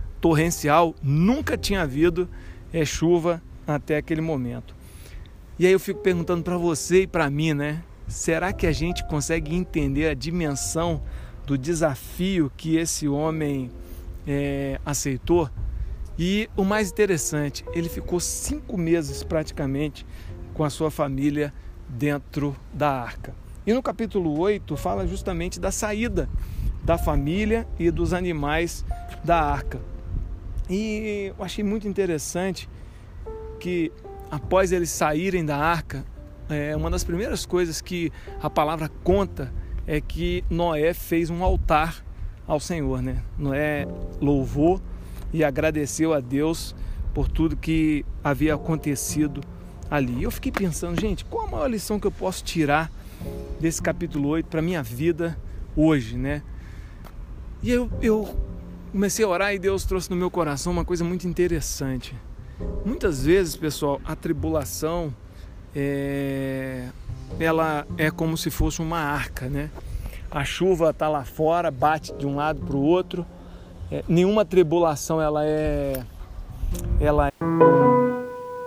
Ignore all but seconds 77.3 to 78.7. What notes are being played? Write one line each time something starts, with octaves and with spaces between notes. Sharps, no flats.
E3
C#3 B4
B3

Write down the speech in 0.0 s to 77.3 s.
torrencial nunca tinha havido é, chuva até aquele momento. E aí eu fico perguntando para você e para mim, né? Será que a gente consegue entender a dimensão do desafio que esse homem é, aceitou. E o mais interessante, ele ficou cinco meses praticamente com a sua família dentro da arca. E no capítulo 8 fala justamente da saída da família e dos animais da arca. E eu achei muito interessante que após eles saírem da arca, é, uma das primeiras coisas que a palavra conta é que Noé fez um altar ao Senhor, né? Noé louvou e agradeceu a Deus por tudo que havia acontecido ali. Eu fiquei pensando, gente, qual a maior lição que eu posso tirar desse capítulo 8 para minha vida hoje, né? E eu, eu comecei a orar e Deus trouxe no meu coração uma coisa muito interessante. Muitas vezes, pessoal, a tribulação é, ela é como se fosse uma arca, né? A chuva está lá fora, bate de um lado para o outro. É, nenhuma tribulação ela é, ela